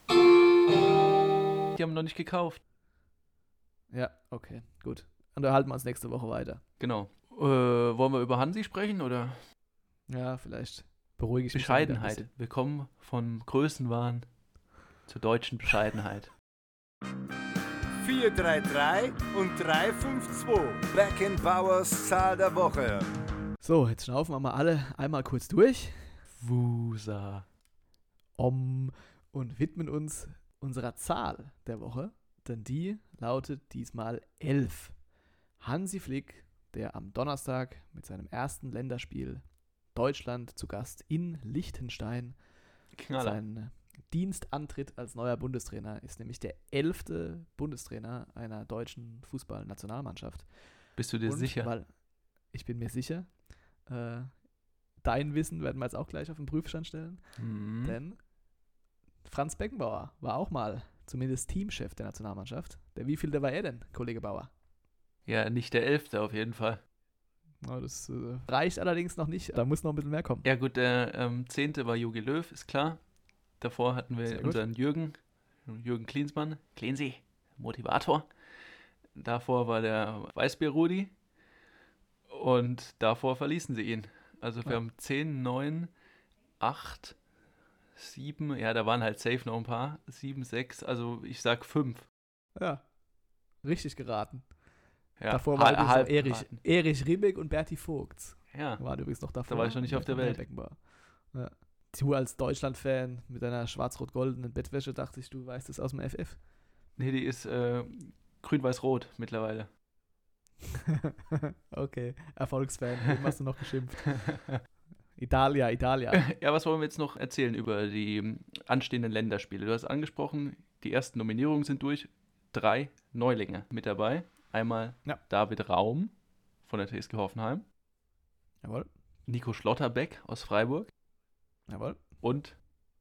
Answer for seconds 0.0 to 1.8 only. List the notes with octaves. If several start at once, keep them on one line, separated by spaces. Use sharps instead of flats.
F4 A4 C#6 D6
D#3 G3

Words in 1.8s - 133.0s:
Die haben noch nicht gekauft. Ja, okay, gut. Und da halten wir uns nächste Woche weiter. Genau. Äh, wollen wir über Hansi sprechen oder Ja, vielleicht beruhige ich mich Bescheidenheit? Wir kommen vom Größenwahn zur deutschen Bescheidenheit. 433 und 352. Back Bowers Zahl der Woche. So, jetzt schnaufen wir mal alle einmal kurz durch. Wusa. Om und widmen uns unserer Zahl der Woche, denn die lautet diesmal 11. Hansi Flick, der am Donnerstag mit seinem ersten Länderspiel Deutschland zu Gast in Liechtenstein Knaller. seinen Dienstantritt als neuer Bundestrainer ist, nämlich der elfte Bundestrainer einer deutschen Fußballnationalmannschaft. Bist du dir Und sicher? Ich bin mir sicher, äh, dein Wissen werden wir jetzt auch gleich auf den Prüfstand stellen. Mhm. Denn Franz Beckenbauer war auch mal zumindest Teamchef der Nationalmannschaft. Der wievielte war er denn, Kollege Bauer? Ja, nicht der Elfte auf jeden Fall. Ja, das äh, reicht allerdings noch nicht. Da muss noch ein bisschen mehr kommen. Ja gut, der ähm, Zehnte war Jogi Löw, ist klar. Davor hatten wir unseren Jürgen, Jürgen Klinsmann, Klinsi, Motivator. Davor war der Weißbier Rudi und davor verließen sie ihn. Also wir Ja. haben 10, 9, 8, 7, ja, da waren halt safe noch ein paar, 7, 6, also ich sag 5. Ja. Richtig geraten. Ja, davor war übrigens halb noch Erich, geraten. Erich Ribbeck und Berti Vogts. Ja, Waren übrigens noch davor. war ich noch nicht auf der Welt. Ja. Du als Deutschland-Fan mit deiner schwarz-rot-goldenen Bettwäsche dachte ich, du weißt es aus dem FF. nee, die ist äh, grün-weiß-rot mittlerweile. okay, Erfolgsfan, eben hast du noch geschimpft. Italia, Italia. Ja, was wollen wir jetzt noch erzählen über die ähm, anstehenden Länderspiele? Du hast angesprochen, die ersten Nominierungen sind durch. Drei Neulinge mit dabei. Einmal Ja. David Raum von der TSG Hoffenheim, Jawohl, Nico Schlotterbeck aus Freiburg jawohl, und